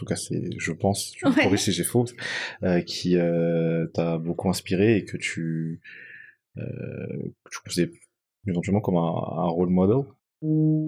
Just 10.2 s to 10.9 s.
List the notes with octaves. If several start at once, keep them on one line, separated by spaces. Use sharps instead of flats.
D#3